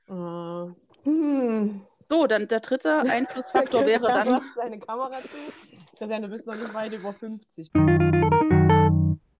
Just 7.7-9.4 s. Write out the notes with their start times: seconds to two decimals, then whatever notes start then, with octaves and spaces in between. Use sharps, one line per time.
7.75 F#2 D#3 D#4
7.88 F4
8.00 F4
8.13 F4
8.22 A4
8.32 A#4
8.41 D#4
8.51 F#2 D#3 F#4
8.69 A4